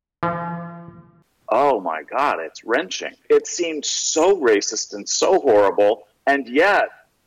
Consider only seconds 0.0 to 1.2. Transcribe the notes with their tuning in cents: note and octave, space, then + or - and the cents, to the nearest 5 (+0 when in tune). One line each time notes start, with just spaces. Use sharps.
F3 -45